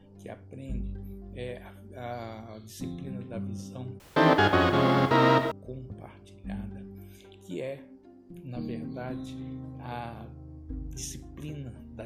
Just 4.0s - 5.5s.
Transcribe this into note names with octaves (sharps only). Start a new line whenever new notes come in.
D#3 E3 C4 D4 G4 A4
G2 F#4 G#4 F5 G#5
F2 C#4 F#4 D#5
C3 F3 G#3 C#4
C3 A#3 D#4 E4 A#4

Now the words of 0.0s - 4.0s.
que aprende é a, a disciplina da visão